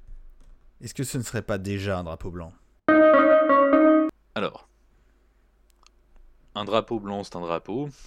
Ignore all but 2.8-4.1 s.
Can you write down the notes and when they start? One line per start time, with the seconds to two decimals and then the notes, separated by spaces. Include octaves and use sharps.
2.88 D#4
3.14 C#4
3.19 D#4
3.49 C#4
3.73 D#4